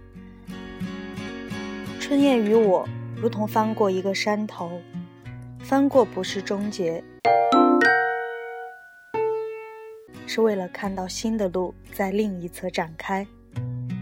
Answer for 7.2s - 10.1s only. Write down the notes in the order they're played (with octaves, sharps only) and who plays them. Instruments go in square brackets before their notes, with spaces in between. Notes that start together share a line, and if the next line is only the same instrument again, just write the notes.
[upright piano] A#4 D5 G5 [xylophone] F5
[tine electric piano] C4 D4 F4 [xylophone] E6
[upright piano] A#4 F#5 [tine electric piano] F#6 [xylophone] G6 A#6
[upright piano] A4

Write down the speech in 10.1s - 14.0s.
是为了看到新的路在另一侧展开。